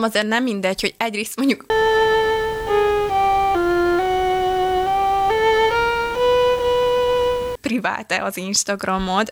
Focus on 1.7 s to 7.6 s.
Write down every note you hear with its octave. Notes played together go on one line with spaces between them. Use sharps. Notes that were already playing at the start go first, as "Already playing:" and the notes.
Already playing: A4
G#4
G4
F4
F#4
G4
A4
A#4
B4
B4